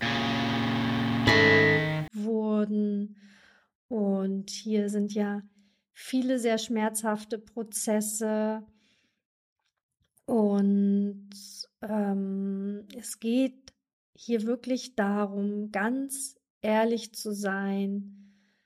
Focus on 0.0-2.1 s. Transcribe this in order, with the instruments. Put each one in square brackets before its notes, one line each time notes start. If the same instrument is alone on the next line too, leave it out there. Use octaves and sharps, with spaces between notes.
[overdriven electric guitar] A#2 C#3
[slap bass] G#2 [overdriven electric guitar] D#3 B5 [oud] A3 C#4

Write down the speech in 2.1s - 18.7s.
wurden. Und hier sind ja viele sehr schmerzhafte Prozesse. Und ähm, es geht hier wirklich darum, ganz ehrlich zu sein,